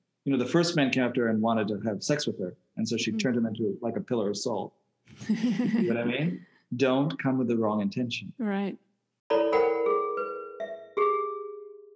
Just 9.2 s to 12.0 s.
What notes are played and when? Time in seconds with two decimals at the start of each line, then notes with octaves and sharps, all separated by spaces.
9.30 E4 A4 C#5 D5 A#5 B5
9.52 A4 A#4 C5 F#5 G5 B5
9.86 G#4
10.17 B4
10.60 E5
10.97 G4 G#4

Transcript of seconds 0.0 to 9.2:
You know, the first man came after her and wanted to have sex with her. And so she Mm. turned him into like a pillar of salt. You know what I mean? Don't come with the wrong intention. right.